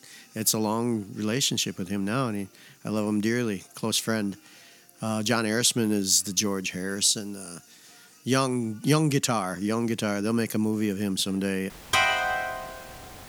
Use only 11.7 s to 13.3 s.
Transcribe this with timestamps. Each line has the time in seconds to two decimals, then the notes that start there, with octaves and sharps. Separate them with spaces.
11.93 C5 D#5 E5 F#5 G5 B5